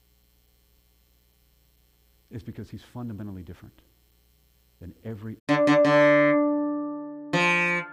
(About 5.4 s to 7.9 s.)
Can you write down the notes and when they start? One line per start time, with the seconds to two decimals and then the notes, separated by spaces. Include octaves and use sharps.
5.49 D3
5.67 D3
5.85 D3
7.33 F3